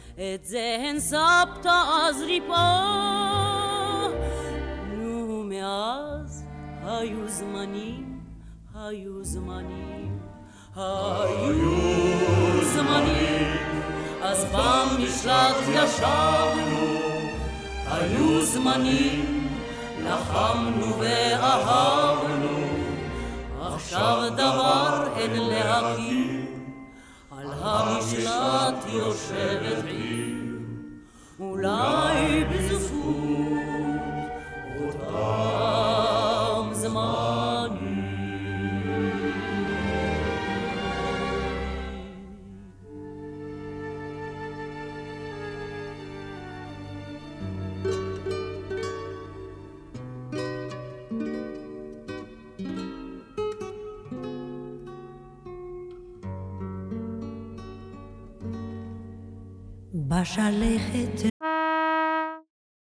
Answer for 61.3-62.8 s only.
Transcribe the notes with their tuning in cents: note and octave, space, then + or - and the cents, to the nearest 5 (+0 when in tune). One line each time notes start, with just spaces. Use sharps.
D#4 +40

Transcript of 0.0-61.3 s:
את זה הן סבתא אז ריפאה. נו, מאז היו זמנים, היו זמנים, היו זמנים, אז במשלט ישבנו, היו זמנים, לחמנו ואהבנו, עכשיו דבר אין להכיר. על המשלט יושבת עיר, אולי בזכות אותם בשלכת